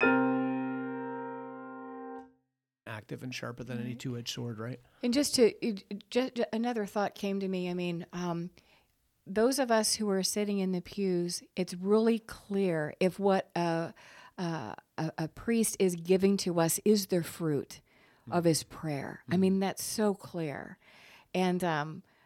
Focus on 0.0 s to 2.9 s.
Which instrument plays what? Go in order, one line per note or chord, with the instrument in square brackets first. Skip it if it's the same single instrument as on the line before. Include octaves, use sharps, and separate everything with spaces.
[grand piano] C3 C4 A#4 F6 A6 D#7